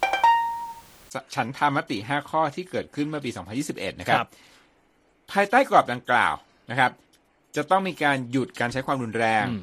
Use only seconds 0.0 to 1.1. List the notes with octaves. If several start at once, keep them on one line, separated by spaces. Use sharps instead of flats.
G5
G5
A#5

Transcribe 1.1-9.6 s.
ฉันทามติ 5 ข้อที่เกิดขึ้นเมื่อปี 2021 นะครับ ภายใต้กรอบดังกล่าวนะครับจะต้องมีการหยุดการใช้ความรุนแรง